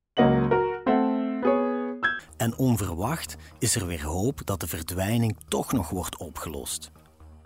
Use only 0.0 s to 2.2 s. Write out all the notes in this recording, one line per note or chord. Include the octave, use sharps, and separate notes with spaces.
C#2 F#3 A#3 D#5 F#5 F#7
F#4 A#4
A3 C4 A4 E5 F#5
B3 G#4 C#5
E6 G6 G#6